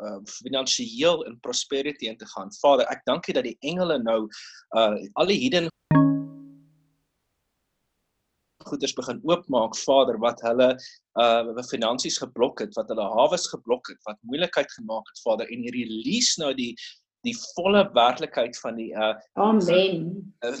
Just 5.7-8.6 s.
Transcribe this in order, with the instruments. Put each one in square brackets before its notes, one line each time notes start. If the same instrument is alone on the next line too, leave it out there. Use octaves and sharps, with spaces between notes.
[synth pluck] D#3 C#4